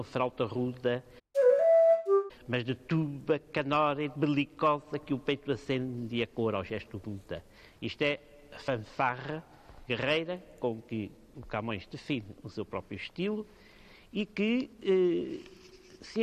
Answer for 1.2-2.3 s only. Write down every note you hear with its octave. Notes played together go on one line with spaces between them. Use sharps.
C#5
B4
C#5
E5
G4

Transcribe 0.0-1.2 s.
ou frauta ruda,